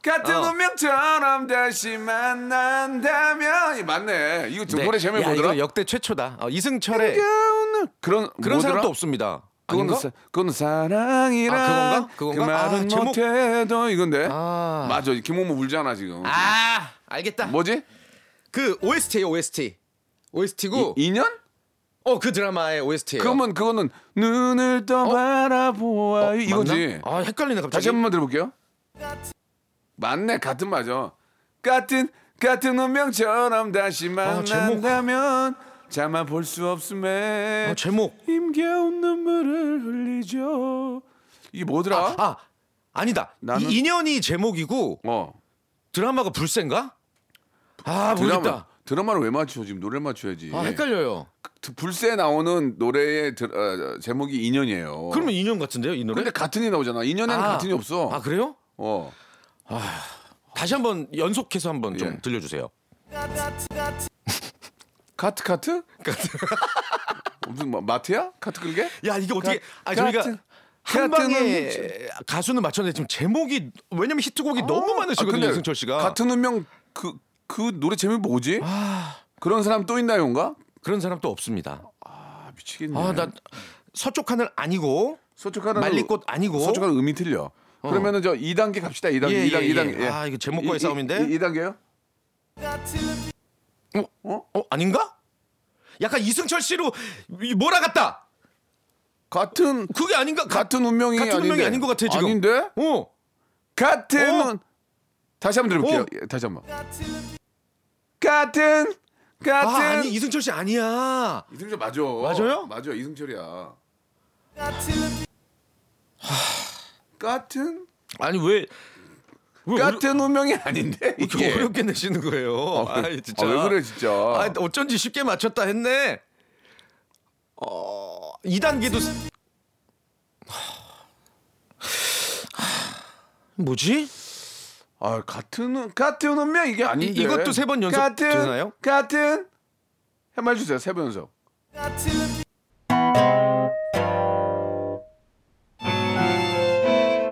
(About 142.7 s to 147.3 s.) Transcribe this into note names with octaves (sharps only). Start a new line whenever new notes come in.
E3 B3 F#5 B5
C3 G#3 C4 D#5
G2 F3 G3
G#2 B2 F#3 A5
F3 F5 F#5 A5
C5
A3 B3 E4